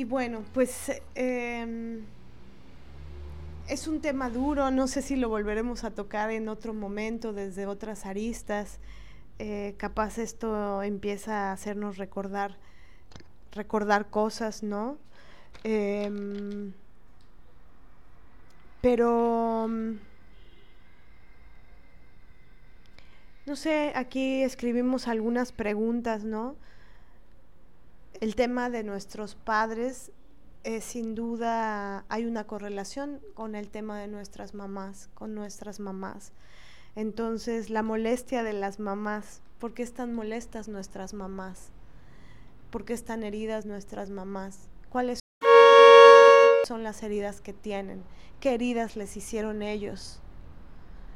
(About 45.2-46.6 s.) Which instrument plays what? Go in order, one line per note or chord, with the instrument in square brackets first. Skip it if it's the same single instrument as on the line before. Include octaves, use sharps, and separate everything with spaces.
[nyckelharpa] A#4 C#5